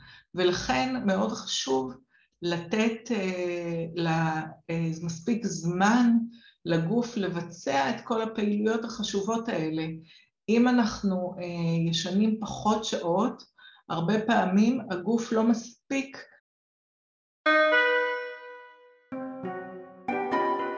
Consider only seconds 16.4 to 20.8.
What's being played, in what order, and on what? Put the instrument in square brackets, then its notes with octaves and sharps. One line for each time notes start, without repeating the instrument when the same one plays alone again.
[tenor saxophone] D#4
B4
[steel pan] C4
F#3 F#4
[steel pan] B3 D4 G4 [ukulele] G5
[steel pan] C#4 G4 [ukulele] F4 D#5 B5
[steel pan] B4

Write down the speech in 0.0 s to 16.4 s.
ולכן מאוד חשוב לתת מספיק זמן לגוף לבצע את כל הפעילויות החשובות האלה. אם אנחנו ישנים פחות שעות, הרבה פעמים הגוף לא מספיק